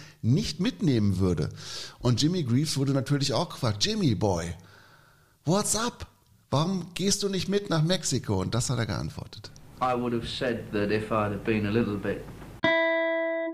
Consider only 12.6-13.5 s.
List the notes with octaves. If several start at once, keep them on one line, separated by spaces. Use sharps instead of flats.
E4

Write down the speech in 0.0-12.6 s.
nicht mitnehmen würde. Und Jimmy Greaves wurde natürlich auch gefragt, Jimmy Boy, what's up? Warum gehst du nicht mit nach Mexiko? Und das hat er geantwortet. I would have said that if I'd have been a little bit